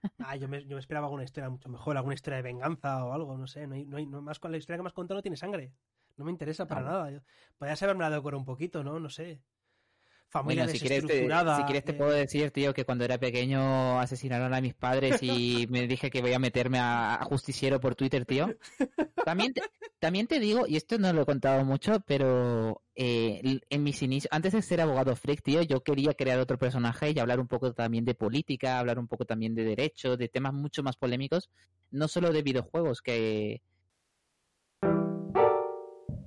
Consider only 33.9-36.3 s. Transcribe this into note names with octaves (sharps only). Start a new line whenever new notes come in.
E3 G3
F#4 G4 A4 A#4 D5 A5